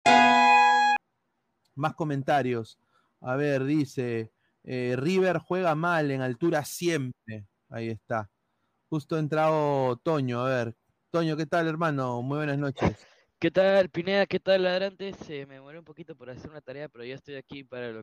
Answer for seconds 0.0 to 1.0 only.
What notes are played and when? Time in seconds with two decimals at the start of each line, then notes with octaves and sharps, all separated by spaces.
0.06 B3 F5 G#5